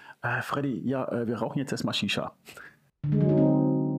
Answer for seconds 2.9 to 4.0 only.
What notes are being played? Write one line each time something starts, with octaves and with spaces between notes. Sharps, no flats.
D3
G#3
F#3
D#4
C4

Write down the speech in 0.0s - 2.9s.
äh, Freddy, ja, äh, wir rauchen jetzt erstmal Shisha.